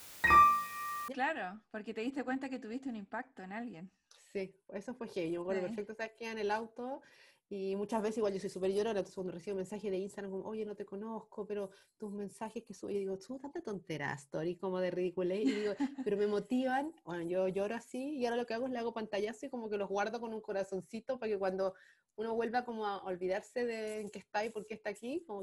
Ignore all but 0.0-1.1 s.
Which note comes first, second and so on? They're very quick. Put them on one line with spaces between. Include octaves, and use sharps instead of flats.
A#6 D#7 D6